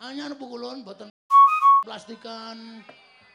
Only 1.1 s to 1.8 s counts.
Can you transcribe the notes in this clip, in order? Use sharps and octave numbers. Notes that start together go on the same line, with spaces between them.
C#6
D#6
C#6